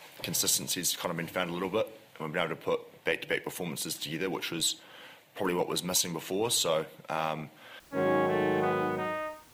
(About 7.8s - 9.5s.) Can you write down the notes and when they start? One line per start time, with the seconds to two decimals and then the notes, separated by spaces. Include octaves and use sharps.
7.92 G#2 D#3 F#3 C#4
8.28 A3
8.62 B3
8.97 D#4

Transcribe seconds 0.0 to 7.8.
consistency has kind of been found a little bit, and we've been able to put back-to-back performances together, which was probably what was missing before. So um,